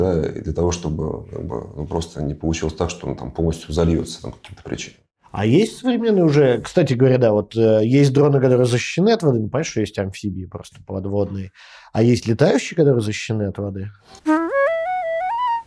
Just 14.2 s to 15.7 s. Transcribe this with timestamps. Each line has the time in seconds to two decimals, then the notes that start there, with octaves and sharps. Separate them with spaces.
14.26 D#4
14.37 E4
14.50 C#5
14.67 E5
14.86 F#5
15.03 E5
15.21 F#5
15.30 A#5
15.38 B5
15.48 A#5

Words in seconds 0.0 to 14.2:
да, для того, чтобы как бы, ну, просто не получилось так, что он там полностью зальется по каким-то причинам. А есть современные уже, кстати говоря, да, вот э, есть дроны, которые защищены от воды, ну, понимаешь, что есть амфибии просто подводные, а есть летающие, которые защищены от воды?